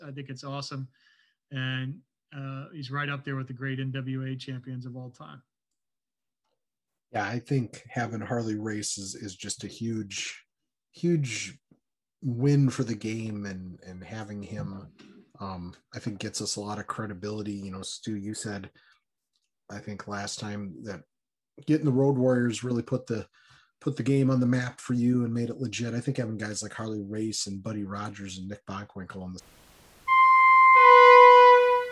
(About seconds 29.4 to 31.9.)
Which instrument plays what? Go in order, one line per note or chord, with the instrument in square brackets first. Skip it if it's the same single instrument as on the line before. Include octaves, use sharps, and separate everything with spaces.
[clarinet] C6
[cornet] B4